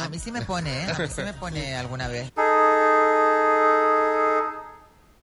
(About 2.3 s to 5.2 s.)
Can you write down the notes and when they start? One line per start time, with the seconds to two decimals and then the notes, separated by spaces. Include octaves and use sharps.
2.37 D#4 G#4 A4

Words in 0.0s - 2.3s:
A mí sí me pone, ¿eh? A mí sí me pone alguna vez.